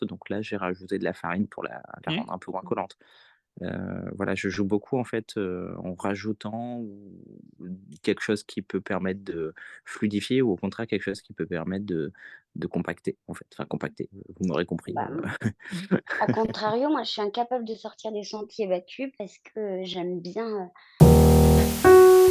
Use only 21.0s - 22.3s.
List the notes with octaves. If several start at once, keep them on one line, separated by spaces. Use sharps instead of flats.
D#1
F#4